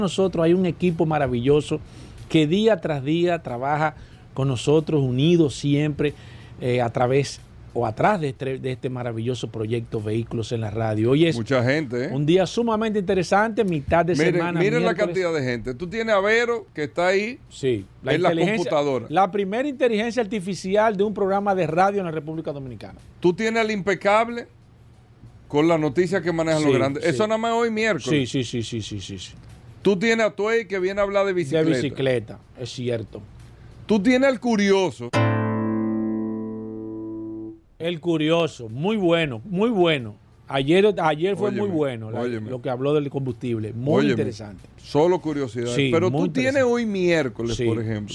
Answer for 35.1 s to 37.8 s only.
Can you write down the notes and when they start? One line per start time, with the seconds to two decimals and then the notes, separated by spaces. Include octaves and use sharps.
35.13 A2 C4 D4